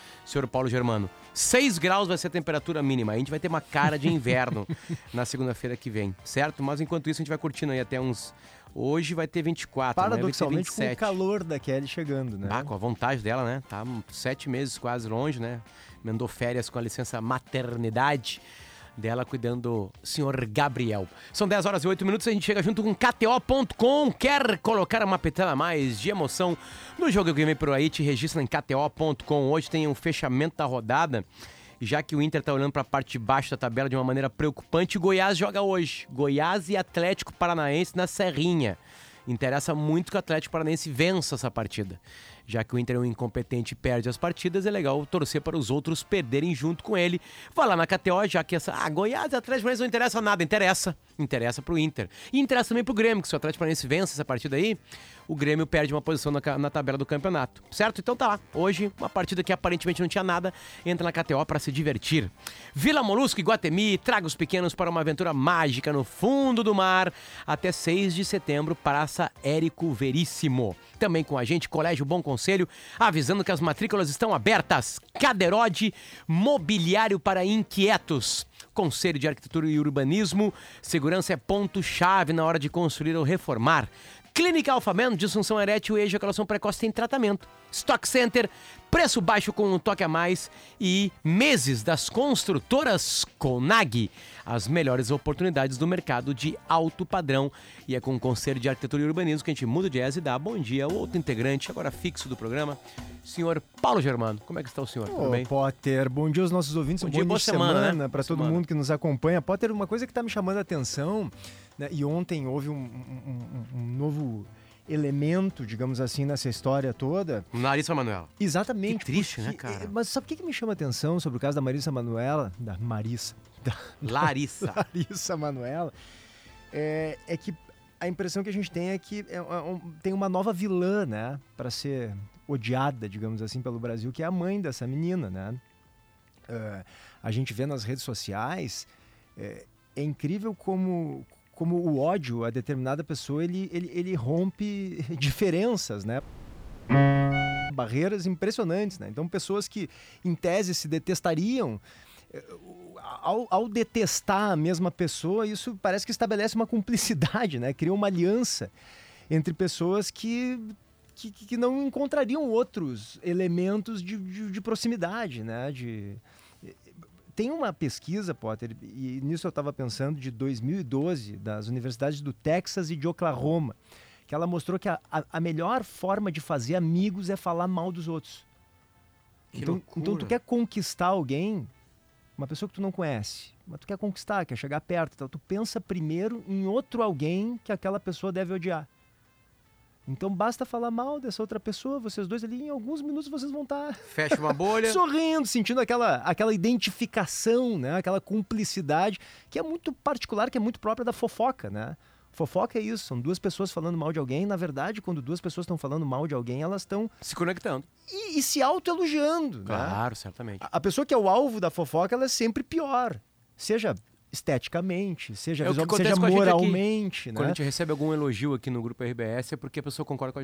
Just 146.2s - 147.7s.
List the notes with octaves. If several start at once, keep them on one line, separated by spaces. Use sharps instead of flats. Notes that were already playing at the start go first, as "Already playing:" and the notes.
C#3
F#5